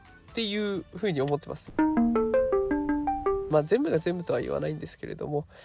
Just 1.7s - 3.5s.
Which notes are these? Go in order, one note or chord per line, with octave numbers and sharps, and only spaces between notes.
D#4
A#3
A4
C5
G4
D4
D4
G5
G4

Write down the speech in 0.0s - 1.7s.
っていうふうに思ってます。